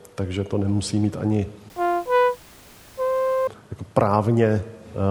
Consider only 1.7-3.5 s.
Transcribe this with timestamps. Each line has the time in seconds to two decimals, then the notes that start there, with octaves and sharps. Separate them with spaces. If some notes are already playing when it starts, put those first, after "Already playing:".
1.78 F4
2.09 B4
3.00 C5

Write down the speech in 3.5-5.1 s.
jako právně eh,